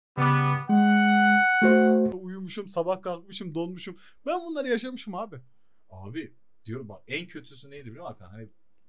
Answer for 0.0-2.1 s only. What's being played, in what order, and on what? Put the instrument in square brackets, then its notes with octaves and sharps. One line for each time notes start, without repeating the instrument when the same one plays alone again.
[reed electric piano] C#3 D6 [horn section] G3 B3
[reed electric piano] G#3 [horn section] F#5
[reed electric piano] A3 F#4 C5